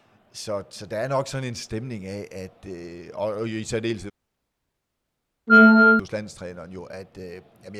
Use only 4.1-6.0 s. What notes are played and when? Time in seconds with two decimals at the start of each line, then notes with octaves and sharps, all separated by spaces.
5.50 A3 F6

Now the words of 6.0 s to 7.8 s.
hos landstræneren jo, at øh, jamen,